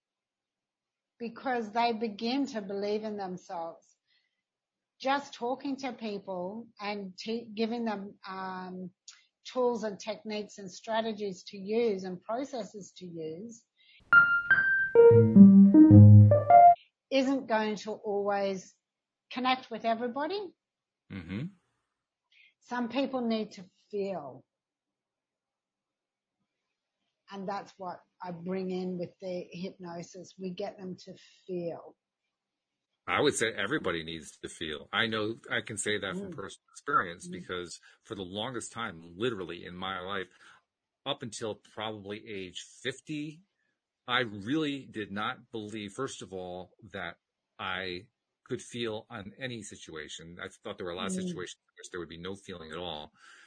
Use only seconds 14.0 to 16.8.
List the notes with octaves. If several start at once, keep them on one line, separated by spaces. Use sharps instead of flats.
F6
G6
A#4
A2
G3
D#4
G#2
D5
F5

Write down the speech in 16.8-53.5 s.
isn't going to always connect with everybody. Mm-hmm. Some people need to feel. And that's what I bring in with the hypnosis. We get them to feel. I would say everybody needs to feel. I know I can say that from mm. personal experience because for the longest time, literally in my life, up until probably age 50, I really did not believe, first of all, that I could feel on any situation. I thought there were a lot of mm. situations in which there would be no feeling at all.